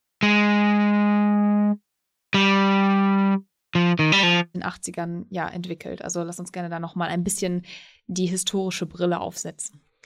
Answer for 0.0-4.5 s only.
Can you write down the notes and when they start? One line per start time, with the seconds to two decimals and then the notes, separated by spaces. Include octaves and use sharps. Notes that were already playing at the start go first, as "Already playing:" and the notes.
0.23 G#3
2.34 G3
3.75 F3
3.99 D#3
4.12 G3
4.23 F3